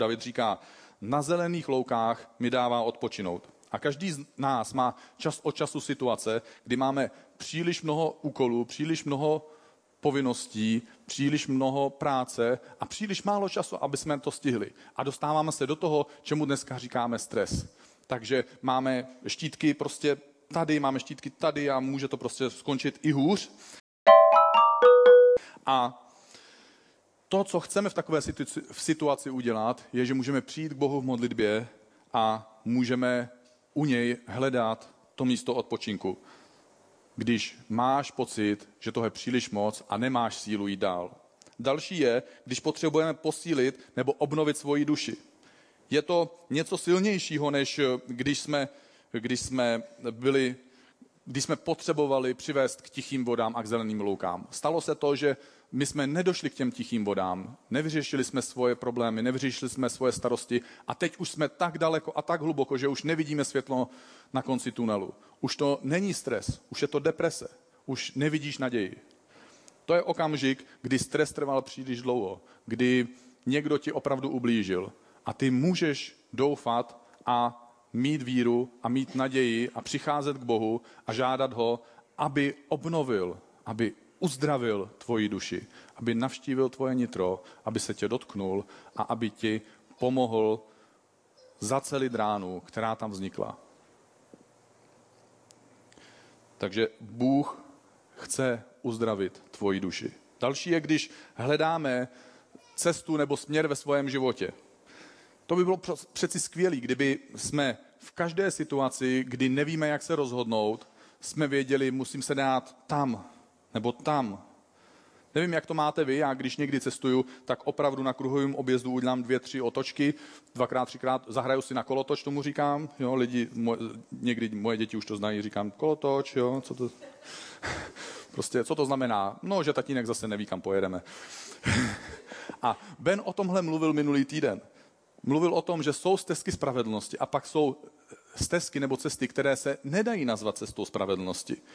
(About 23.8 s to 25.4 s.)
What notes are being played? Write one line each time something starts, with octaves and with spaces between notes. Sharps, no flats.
D5 E5 G5 C6
G#5 B5 E6
A#5 D6
B4 D#6
B4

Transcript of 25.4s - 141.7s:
A to, co chceme v takové situaci, v situaci udělat, je, že můžeme přijít k Bohu v modlitbě a můžeme u něj hledat to místo odpočinku. Když máš pocit, že to je příliš moc a nemáš sílu jít dál. Další je, když potřebujeme posílit nebo obnovit svoji duši. Je to něco silnějšího, než když jsme, když jsme byli když jsme potřebovali přivést k tichým vodám a k zeleným loukám. Stalo se to, že my jsme nedošli k těm tichým vodám, nevyřešili jsme svoje problémy, nevyřešili jsme svoje starosti a teď už jsme tak daleko a tak hluboko, že už nevidíme světlo na konci tunelu. Už to není stres, už je to deprese, už nevidíš naději. To je okamžik, kdy stres trval příliš dlouho, kdy někdo ti opravdu ublížil a ty můžeš doufat a mít víru a mít naději a přicházet k Bohu a žádat ho, aby obnovil, aby uzdravil tvoji duši, aby navštívil tvoje nitro, aby se tě dotknul a aby ti pomohl zacelit ránu, která tam vznikla. Takže Bůh chce uzdravit tvoji duši. Další je, když hledáme cestu nebo směr ve svém životě. To by bylo přeci skvělé, kdyby jsme v každé situaci, kdy nevíme, jak se rozhodnout, jsme věděli, musím se dát tam nebo tam. Nevím, jak to máte vy, já když někdy cestuju, tak opravdu na kruhovém objezdu udělám dvě, tři otočky, dvakrát, třikrát zahraju si na kolotoč, tomu říkám, jo, lidi, moje, někdy moje děti už to znají, říkám kolotoč, jo, co to, prostě, co to znamená? No, že tatínek zase neví, kam pojedeme. A Ben o tomhle mluvil minulý týden mluvil o tom, že jsou stezky spravedlnosti a pak jsou stezky nebo cesty, které se nedají nazvat cestou spravedlnosti.